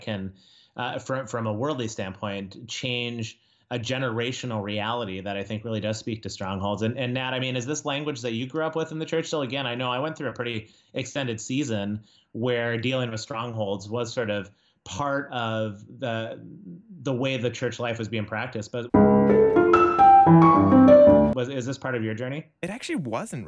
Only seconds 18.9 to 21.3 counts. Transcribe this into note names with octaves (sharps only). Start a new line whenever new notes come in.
C#2
A4
F4
E6
G5
E3
C#6
G2
C4
D5
D2